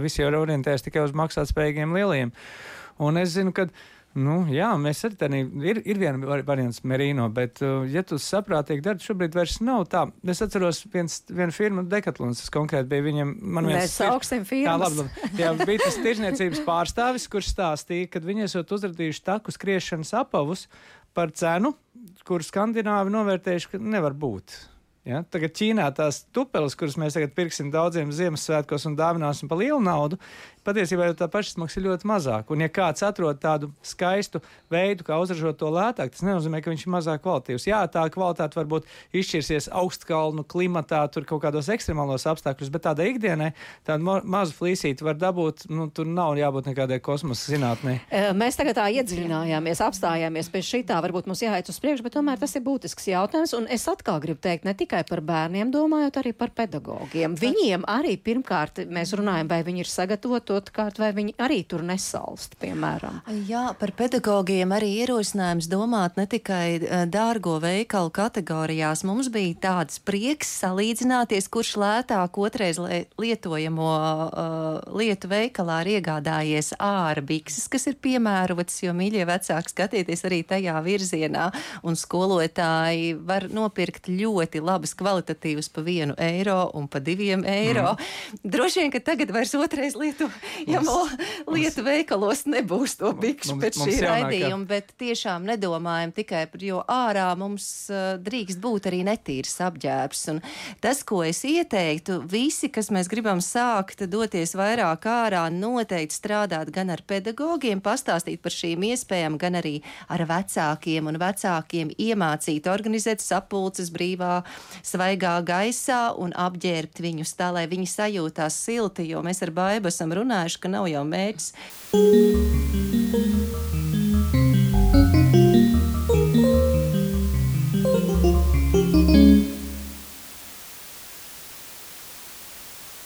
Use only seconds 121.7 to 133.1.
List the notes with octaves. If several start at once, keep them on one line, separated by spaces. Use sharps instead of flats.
G3 G#4
A#3
C#2
C#3
G3
A#3
G#3 A#4
D#2
D#2
D#3
G#3
D#2
C3 C4
G3
G1
F2 C#4
C3 D#4
G3 F4
A#3
D#2
D#2
A#4
D#3 G#4
A#3 A#4
C5
D#2
D#3
G3
C#2
C3
D#3
G3
C5
F3 A#4
G4
C#2
F4
C#2
C#3
F3 G4
C#2 D#4
D#4
G#3 C#4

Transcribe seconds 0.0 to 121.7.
Visi jau ir orientējušies tikai uz maksātspējīgiem lieliem. Un es zinu, ka Nu, jā, mēs arī tādā ir, ir viena variants merino, bet, uh, ja tu saprātīgi dari, šobrīd vairs nav tā. Es atceros viens, vienu firmu, Dekatlons, tas konkrēti bija viņam. Man viens Mēs augstiem firmas. Jā, labi, jā, bija tas tirzniecības pārstāvis, kurš stāstīja, ka viņi esot uzradījuši taku skriešanas apavus par cenu, kur skandināvi novērtējuši, ka nevar būt. Ja? Tagad Ķīnā tās tupeles, kuras mēs tagad pirksim daudziem Ziemassvētkos un dāvināsim par lielu naudu, patiesībā tā pašizmaksa ir ļoti mazāka. Un, ja kāds atrod tādu skaistu veidu, kā uzražot to lētāk, tas nenozīmē, ka viņš ir mazāk kvalitīvs. Jā, tā kvalitāte varbūt izšķirsies augstkalnu klimatā, tur kaut kādos ekstremālos apstākļos, bet tāda ikdienai tādu mazu flīsīti var dabūt, nu, tur nav jābūt nekādai kosmosa zinātnē. Mēs tagad tā iedziļinājāmies, apstājāmies pie šī tā, varbūt mums jāiet uz priekšu, bet tomēr tas ir būtisks jautājums. Un es atkal gribu teikt, ne tikai par bērniem domājot, arī par pedagogiem. Viņiem arī pirmkārt mēs runājam, vai viņi ir sagatavoti otrkārt, vai viņi arī tur nesalst, piemēram. Jā, par pedagogiem arī ierosinājums domāt ne tikai eh, dārgo veikalu kategorijās. Mums bija tāds prieks salīdzināties, kurš lētāk otrais lietojamo uh, lietu veikalā ir iegādājies āra bikses, kas ir piemērotas, jo mīļie vecāki skatieties arī tajā virzienā, un skolotāji var nopirkt ļoti labas kvalitatīvas pa vienu eiro un pa diviem eiro. Mm. Droši vien, ka tagad vairs otrais lietojamo lietu veikalos nebūs to bikšu mums, pēc mums šī raidījuma, bet tiešām nedomājam tikai par, jo ārā mums uh, drīkst būt arī netīrs apģērbs. Un tas, ko es ieteiktu, visi, kas mēs gribam sākt doties vairāk ārā, noteikti strādāt gan ar pedagogiem, pastāstīt par šīm iespējām, gan arī ar vecākiem un vecākiem iemācīt organizēt sapulces brīvā, svaigā gaisā un apģērbt viņus tā, lai viņi sajūtās silti, jo mēs ar baibu esam runājuši, ka nav jau mērķis